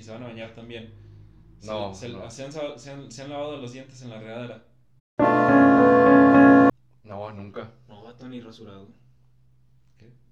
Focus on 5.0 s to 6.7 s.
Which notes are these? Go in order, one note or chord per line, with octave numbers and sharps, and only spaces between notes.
B2 A3 D4 F4
C#4
B3
C#4
C#4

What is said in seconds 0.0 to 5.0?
se van a bañar también. No, Se, no. se han, se han- se han lavado los dientes en la regadera.